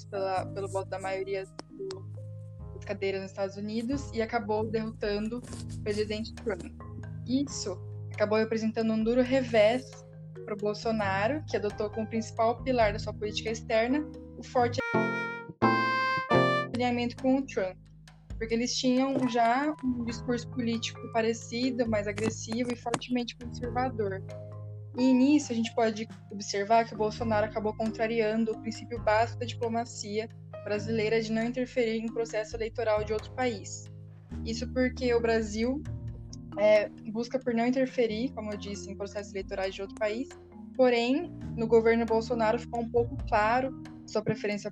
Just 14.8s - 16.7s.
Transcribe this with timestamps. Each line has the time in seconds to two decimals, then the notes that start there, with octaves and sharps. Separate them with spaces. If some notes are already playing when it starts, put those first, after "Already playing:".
Already playing: A#4
14.94 C3 F3 A3
15.62 A#2 A3 C4 E4 C5
16.30 C3 F3 A#3 D5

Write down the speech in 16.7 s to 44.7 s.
alinhamento com o Trump, porque eles tinham já um discurso político parecido, mais agressivo e fortemente conservador. E nisso a gente pode observar que o Bolsonaro acabou contrariando o princípio básico da diplomacia brasileira de não interferir em processo eleitoral de outro país. Isso porque o Brasil é, busca por não interferir, como eu disse, em processos eleitorais de outro país. Porém, no governo Bolsonaro ficou um pouco claro sua preferência